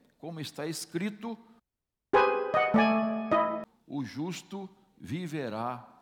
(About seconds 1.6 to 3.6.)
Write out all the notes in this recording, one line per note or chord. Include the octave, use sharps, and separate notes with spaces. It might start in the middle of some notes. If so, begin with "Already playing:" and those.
G4 G#4 B4 C5 G#5
D#5 F#5
A3 D5 G#5
E4 D#5